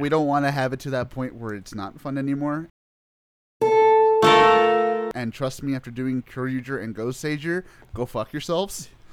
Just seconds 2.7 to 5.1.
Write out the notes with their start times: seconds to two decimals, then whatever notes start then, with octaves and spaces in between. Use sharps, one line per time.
3.61 A4
4.22 A3 F4 A4 A#4